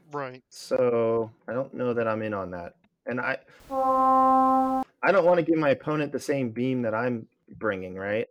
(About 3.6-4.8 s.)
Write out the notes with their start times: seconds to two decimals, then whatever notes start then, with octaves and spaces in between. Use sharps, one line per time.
3.72 C4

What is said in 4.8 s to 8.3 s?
I don't want to give my opponent the same beam that I'm bringing, right?